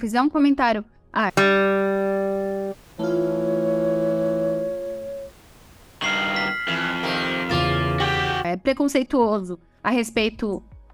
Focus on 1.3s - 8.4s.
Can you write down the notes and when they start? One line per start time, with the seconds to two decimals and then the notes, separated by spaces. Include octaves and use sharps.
1.37 G3
2.99 E3 A3 F4 C#5
6.02 G2 D#3 F6 C7 F#7
6.34 F6 B6
6.68 F2 E3
7.03 C3 D#3 A#3
7.49 E2 C#3 A#3 F4 D6 A6 E7
8.00 F#4 G4 G5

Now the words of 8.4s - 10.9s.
é preconceituoso a respeito